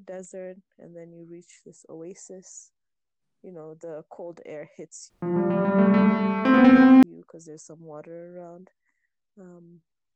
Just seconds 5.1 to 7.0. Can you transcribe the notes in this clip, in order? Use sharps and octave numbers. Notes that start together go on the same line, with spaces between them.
F3
G3
G3
G3
A3
G3
A3
C4
B3
C4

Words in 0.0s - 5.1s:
desert, and then you reach this oasis. You know, the cold air hits